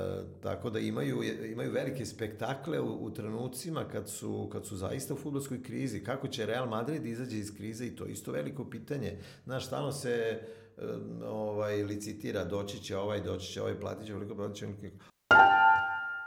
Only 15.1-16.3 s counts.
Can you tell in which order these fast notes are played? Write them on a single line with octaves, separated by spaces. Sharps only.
F6 A5 G5